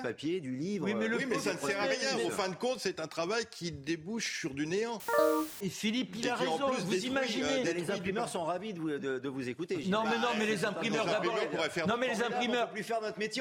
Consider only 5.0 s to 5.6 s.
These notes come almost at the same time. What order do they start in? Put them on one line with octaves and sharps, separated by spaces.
A#4 D5 D#4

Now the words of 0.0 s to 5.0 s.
Du papier, du livre. Oui, mais, le oui, mais ça ne sert à rien. Au fin de compte, c'est un travail qui débouche sur du néant.